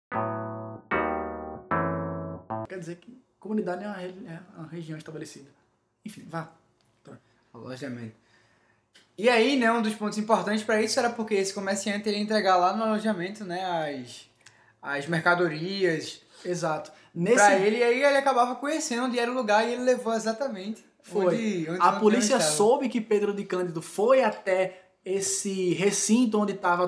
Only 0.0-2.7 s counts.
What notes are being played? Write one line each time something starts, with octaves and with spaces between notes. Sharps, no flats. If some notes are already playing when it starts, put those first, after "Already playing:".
A2 F#3 B3
D#2 D#3 G3 B3 F#4
F#2 E3 A3 C4
A2